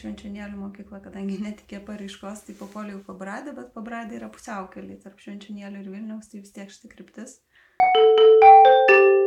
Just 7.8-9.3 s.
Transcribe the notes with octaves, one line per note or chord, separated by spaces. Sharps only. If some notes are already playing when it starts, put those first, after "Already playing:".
Already playing: F#5
A4
A4
G5
C5
G4 A6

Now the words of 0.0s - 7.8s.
Švenčionėlių mokykla, kadangi netikė pareiškos, tai papoliau pabradį, bet pabradį yra pusiaukelį tarp švenčionėlių ir Vilniaus, tai vis tiek štai kryptis.